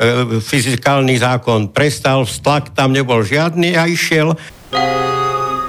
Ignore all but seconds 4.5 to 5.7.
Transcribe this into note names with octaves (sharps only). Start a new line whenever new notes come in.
C3 F#3 G#4 C5 F5 F#5 D#6